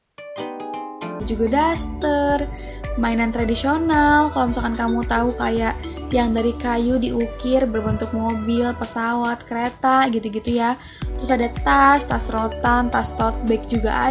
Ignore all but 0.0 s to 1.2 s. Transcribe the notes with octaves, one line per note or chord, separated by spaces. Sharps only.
D5
B3 D#4 G4 D#5 C6
G#4
C4
F3 G3 A3 D4 F4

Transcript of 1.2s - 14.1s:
juga daster, mainan tradisional. Kalau misalkan kamu tahu kayak yang dari kayu diukir berbentuk mobil, pesawat, kereta gitu-gitu ya. Terus ada tas, tas rotan, tas tote bag juga